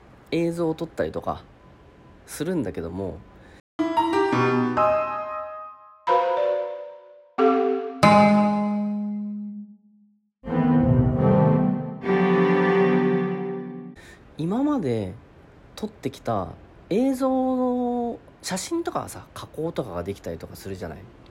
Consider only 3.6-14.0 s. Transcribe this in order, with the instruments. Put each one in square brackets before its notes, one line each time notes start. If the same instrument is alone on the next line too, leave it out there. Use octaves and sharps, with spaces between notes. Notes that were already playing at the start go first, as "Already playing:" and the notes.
[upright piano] E4
A#5
G4
B2
[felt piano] D#5 G#5 C6 D#6 E6
[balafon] F#4 B4 C5 F5 A#5 B5
D5
C4 G4 A4 F5
[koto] G#3
[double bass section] D#3 E3 A3 B3 C4
A#1 D#2 G#2 C3
C3 D#3 G3 A3 B3 C4
[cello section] D3 F3 F#3 B3 G4